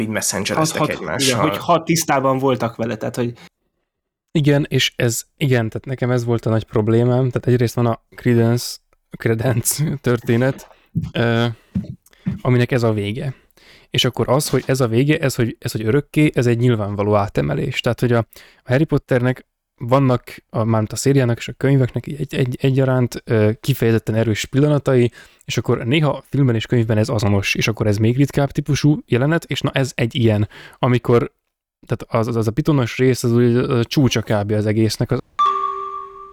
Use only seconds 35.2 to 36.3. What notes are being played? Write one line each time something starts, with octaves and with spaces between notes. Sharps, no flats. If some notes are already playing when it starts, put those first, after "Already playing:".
D6
G4 C#6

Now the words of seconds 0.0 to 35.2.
így messengereztek hat, egymással. igen, hogy ha tisztában voltak vele, tehát hogy Igen, és ez, igen, tehát nekem ez volt a nagy problémám. Tehát egyrészt van a Credence, Credence történet, ö, aminek ez a vége. És akkor az, hogy ez a vége, ez, hogy, ez, hogy örökké, ez egy nyilvánvaló átemelés. Tehát, hogy a, a Harry Potternek vannak, a, mármint a szériának és a könyveknek egy, egy, egyaránt kifejezetten erős pillanatai, és akkor néha filmben és könyvben ez azonos, és akkor ez még ritkább típusú jelenet, és na ez egy ilyen, amikor tehát az, az, az a pitonos rész, az, úgy, az a csúcsa az egésznek, az,